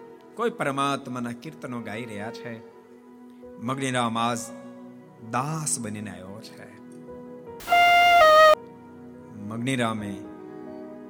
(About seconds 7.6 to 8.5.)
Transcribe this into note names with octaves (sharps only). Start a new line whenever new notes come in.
F5
D#5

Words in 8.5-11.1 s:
મગનીરામે